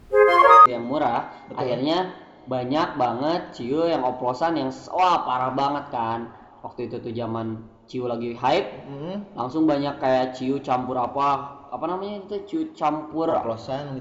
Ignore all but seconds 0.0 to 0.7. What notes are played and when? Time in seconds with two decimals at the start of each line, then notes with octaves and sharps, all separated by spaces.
0.10 G#4 C5
0.26 F4 C6
0.37 C#6
0.42 A#4 C#5
0.48 D#6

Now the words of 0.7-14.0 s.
yang murah Betul. akhirnya banyak banget ciu yang oplosan yang wah parah banget kan waktu itu tuh zaman ciu lagi hype hmm. langsung banyak kayak ciu campur apa apa namanya itu ciu campur oplosan